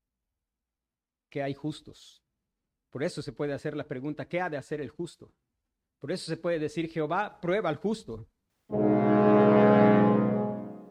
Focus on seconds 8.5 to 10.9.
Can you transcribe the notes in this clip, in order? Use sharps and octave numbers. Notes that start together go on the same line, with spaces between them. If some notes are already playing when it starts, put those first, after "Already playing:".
B1 G#2 C#3 G#3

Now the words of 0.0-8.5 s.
que hay justos. Por eso se puede hacer la pregunta, ¿qué ha de hacer el justo? Por eso se puede decir, Jehová prueba al justo.